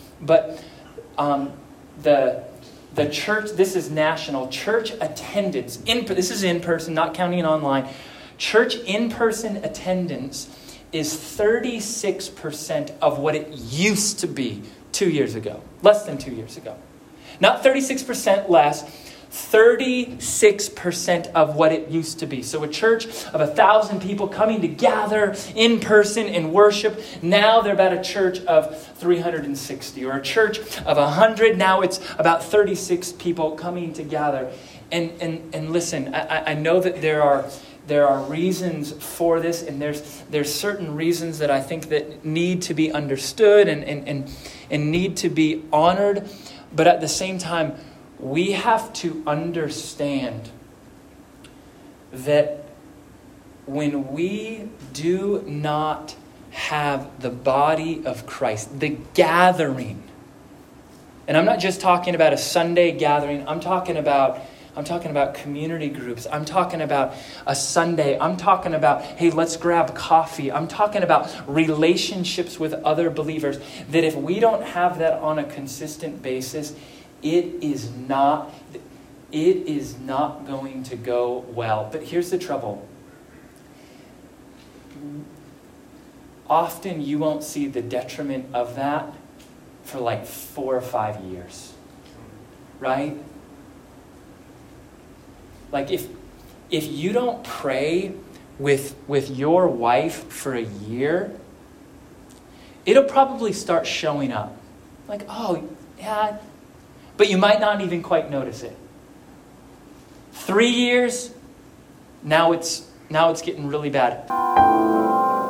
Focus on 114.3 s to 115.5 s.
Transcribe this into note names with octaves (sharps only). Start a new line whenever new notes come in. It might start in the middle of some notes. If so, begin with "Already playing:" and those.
Already playing: B3 F4 G5
A2 G5
G3 C4 F4
B2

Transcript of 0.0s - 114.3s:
But um, the, the church, this is national, church attendance, in, this is in person, not counting online. Church in person attendance is 36% of what it used to be two years ago, less than two years ago. Not 36% less, 36% of what it used to be. So, a church of a thousand people coming to gather in person in worship. Now they're about a church of 360, or a church of 100. Now it's about 36 people coming to gather. And, and, and listen, I, I know that there are there are reasons for this, and there's, there's certain reasons that I think that need to be understood and, and, and, and need to be honored. But at the same time, we have to understand that when we do not have the body of Christ, the gathering, and I'm not just talking about a Sunday gathering, I'm talking about I'm talking about community groups. I'm talking about a Sunday. I'm talking about, hey, let's grab coffee. I'm talking about relationships with other believers. That if we don't have that on a consistent basis, it is not it is not going to go well. But here's the trouble. Often you won't see the detriment of that for like 4 or 5 years. Right? Like if if you don't pray with with your wife for a year, it'll probably start showing up. Like, oh, yeah, but you might not even quite notice it. 3 years, now it's now it's getting really bad.